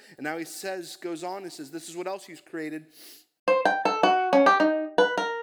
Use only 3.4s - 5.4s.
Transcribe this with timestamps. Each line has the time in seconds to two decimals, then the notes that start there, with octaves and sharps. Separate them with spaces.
3.48 C5
3.65 G5
3.85 A4
4.03 F#4
4.33 C#4
4.46 G4
4.60 D#4
4.98 B4
5.18 A#4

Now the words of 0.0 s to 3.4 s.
And now he says, goes on, and says, This is what else he's created.